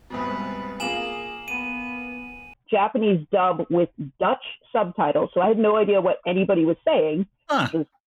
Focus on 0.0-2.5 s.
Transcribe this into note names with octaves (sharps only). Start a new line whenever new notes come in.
C2 G#2 B2 B4
A#3 F4 G#4 G#5 E7 F#7
B3 D#7